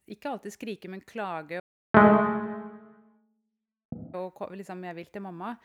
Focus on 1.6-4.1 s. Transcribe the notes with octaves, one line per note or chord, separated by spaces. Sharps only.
G#3 A3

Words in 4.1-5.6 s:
og liksom 'jeg vil til mamma',